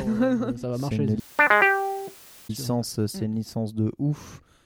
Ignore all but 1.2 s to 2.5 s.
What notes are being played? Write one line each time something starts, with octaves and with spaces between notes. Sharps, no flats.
D4
G#3
G4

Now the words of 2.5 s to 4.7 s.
licence, c'est une licence de ouf.